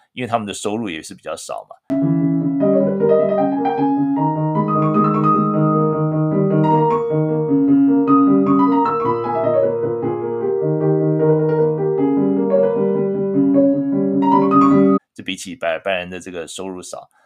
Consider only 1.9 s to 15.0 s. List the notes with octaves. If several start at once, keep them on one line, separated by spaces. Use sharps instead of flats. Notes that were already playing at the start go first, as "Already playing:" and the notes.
Already playing: C#3 E5
E3
C#3
C#3
G3 D#5
C#5
G3
B4
G3 A#4
D#5
G3 E5
D#5
C#3 G5
G#5
A#3
G5
C#3 G#5
C#3
D#3 A#5
D#3
G#3 B5
D#6
D#3
C#6
G#3 D#6
E6
D#3 C#6
D#6
G#3
D#3
A#3
D#3
D#3
G3
D#3
A#5
A#3
A#5
A#3 C#6
D#3
A#3
C#3
C#3
A#3
C#3 D#6
G3
C#3 C#6
B5
A#3
A#5
A#3 E6
C#6
A#2 B5
A#3 G#5
E5
A#2 D#5
C#5
A#3 B4
A#2 B4
A#2 G#4
A#3
A#3 G4
D#3
D#3 G4
D#3
D#3 A#4
B4
D#3 A#4
A#4
A#3 B4
A#3 G4
C#3 G#4
G3
A#3
C#5
A#3
B4
G3
G3
G3
C#3
C#3 C#5
C#3
G3
C#3
A#5
G3 B5
C#6
C#3 D#6
C#6
G3